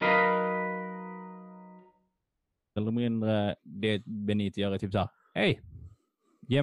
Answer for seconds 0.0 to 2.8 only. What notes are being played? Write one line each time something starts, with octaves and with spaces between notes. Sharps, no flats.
F#3 D#4 A#4 B4 D#5 F5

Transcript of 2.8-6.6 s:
eller mindre det Benito gör är typ så här. Hej! Ge